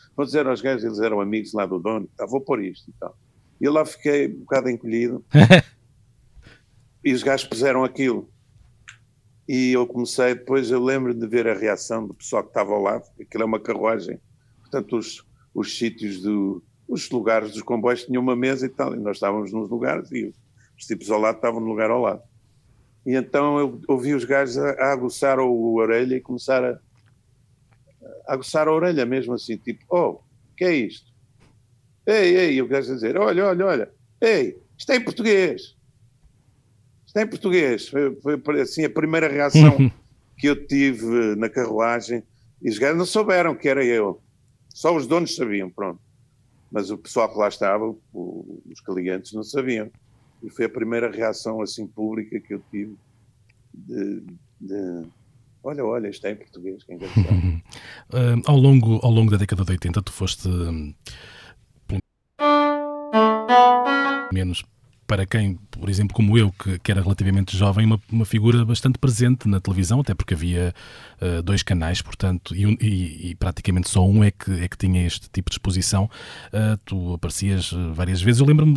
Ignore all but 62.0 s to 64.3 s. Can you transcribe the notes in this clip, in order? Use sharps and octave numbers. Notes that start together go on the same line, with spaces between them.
D4
A3
B3
C#4